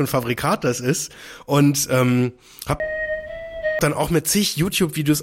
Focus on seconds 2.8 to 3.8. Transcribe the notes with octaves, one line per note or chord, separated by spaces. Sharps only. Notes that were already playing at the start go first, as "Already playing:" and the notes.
Already playing: D#5
E5
D#5